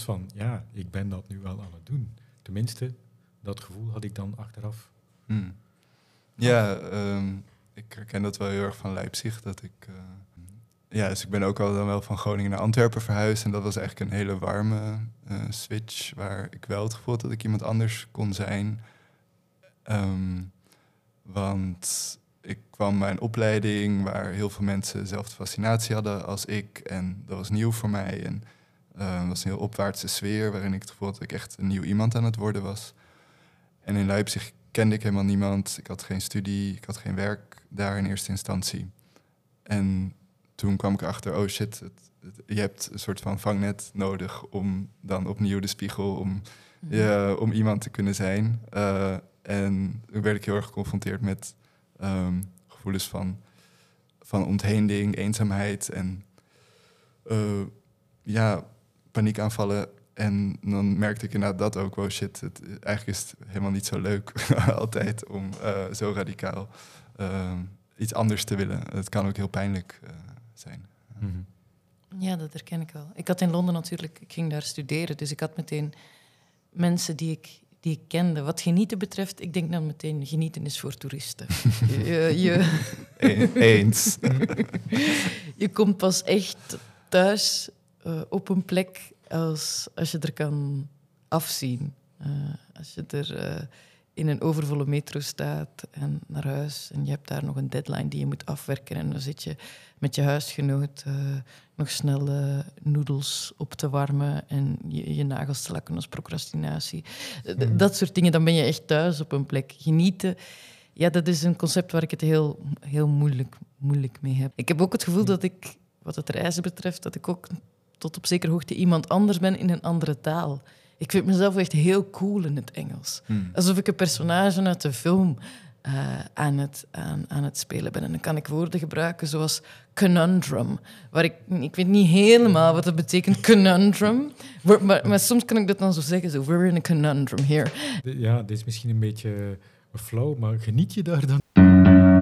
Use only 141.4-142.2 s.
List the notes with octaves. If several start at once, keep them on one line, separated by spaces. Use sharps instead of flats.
F#2
F#2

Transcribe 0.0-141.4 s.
van, ja, ik ben dat nu wel aan het doen. Tenminste, dat gevoel had ik dan achteraf. Hmm. Ja, um, ik herken dat wel heel erg van Leipzig. Dat ik, uh, ja, dus ik ben ook al dan wel van Groningen naar Antwerpen verhuisd. En dat was eigenlijk een hele warme uh, switch. Waar ik wel het gevoel had dat ik iemand anders kon zijn. Um, want ik kwam mijn opleiding waar heel veel mensen dezelfde fascinatie hadden als ik. En dat was nieuw voor mij. En het was een heel opwaartse sfeer waarin ik het gevoel dat ik echt een nieuw iemand aan het worden was. En in Leipzig kende ik helemaal niemand. Ik had geen studie, ik had geen werk daar in eerste instantie. En toen kwam ik achter, oh shit, het, je hebt een soort van vangnet nodig om dan opnieuw de spiegel, om, mhm. om iemand te kunnen zijn. Uh, en toen werd ik heel erg geconfronteerd met um, gevoelens van, van ontheemding, eenzaamheid en uh, ja, paniekaanvallen. En dan merkte ik inderdaad dat ook, wow shit, het, eigenlijk is het helemaal niet zo leuk altijd om uh, zo radicaal uh, iets anders te willen. Het kan ook heel pijnlijk zijn. Mm -hmm. Ja, dat herken ik wel. Ik had in Londen natuurlijk, ik ging daar studeren, dus ik had meteen mensen die ik die ik kende. Wat genieten betreft, ik denk dan meteen, genieten is voor toeristen. je, je Eens. je komt pas echt thuis uh, op een plek als, als je er kan afzien. Uh, als je er uh, in een overvolle metro staat en naar huis en je hebt daar nog een deadline die je moet afwerken en dan zit je met je huisgenoot uh, nog snel noedels op te warmen en je, je nagels te lakken als procrastinatie. Hmm. Dat soort dingen, dan ben je echt thuis op een plek. Genieten, ja, dat is een concept waar ik het heel, heel moeilijk, moeilijk mee heb. Ik heb ook het gevoel dat ik, wat het reizen betreft, dat ik ook tot op zekere hoogte iemand anders ben in een andere taal. Ik vind mezelf echt heel cool in het Engels. Hmm. Alsof ik een personage uit de film uh, aan, het, aan, aan het spelen ben. En dan kan ik woorden gebruiken zoals conundrum. Waar ik, ik weet niet helemaal wat dat betekent, conundrum. Maar, maar, soms kan ik dat dan zo zeggen, zo, we're in a conundrum here. Ja, dit is misschien een beetje flow, maar geniet je daar dan